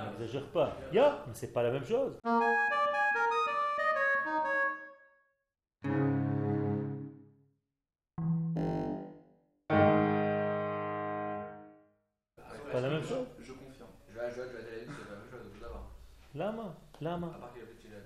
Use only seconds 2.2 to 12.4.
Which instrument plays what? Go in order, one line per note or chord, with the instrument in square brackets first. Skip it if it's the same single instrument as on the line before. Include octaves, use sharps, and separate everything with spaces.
[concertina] A#3
G#5
D5
G#5
A#4
D#6
D5
D#5
C#5
D#4
C#5
[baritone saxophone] G#2 [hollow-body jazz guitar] C#3
[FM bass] E3
[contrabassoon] G1
[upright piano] G#2 D#3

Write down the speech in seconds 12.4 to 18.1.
Ah, C'est pas la même chose. Je confirme. Je vais à Joël, je vais à Tel Aviv, c'est la même chose, tout d'abord. Lama, À lama, part qu'il a fait chez